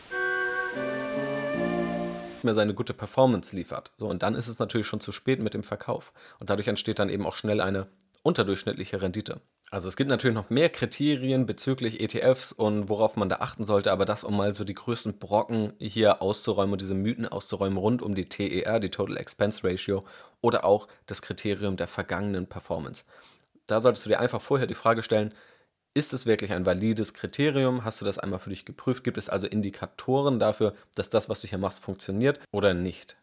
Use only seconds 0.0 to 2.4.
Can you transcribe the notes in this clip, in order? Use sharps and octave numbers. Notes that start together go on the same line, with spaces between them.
F#4 B4 G6
C3 A3 D5
C#3
A#1 F4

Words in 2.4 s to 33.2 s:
mehr seine gute Performance liefert. So, und dann ist es natürlich schon zu spät mit dem Verkauf. Und dadurch entsteht dann eben auch schnell eine unterdurchschnittliche Rendite. Also es gibt natürlich noch mehr Kriterien bezüglich ETFs und worauf man da achten sollte, aber das, um mal so die größten Brocken hier auszuräumen und diese Mythen auszuräumen rund um die TER, die Total Expense Ratio, oder auch das Kriterium der vergangenen Performance. Da solltest du dir einfach vorher die Frage stellen, ist es wirklich ein valides Kriterium? Hast du das einmal für dich geprüft? Gibt es also Indikatoren dafür, dass das, was du hier machst, funktioniert oder nicht?